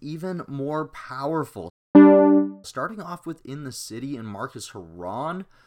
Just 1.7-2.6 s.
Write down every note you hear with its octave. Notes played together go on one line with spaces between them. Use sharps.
G3 D4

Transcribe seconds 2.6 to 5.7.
Starting off with In the City and Marcus Huron,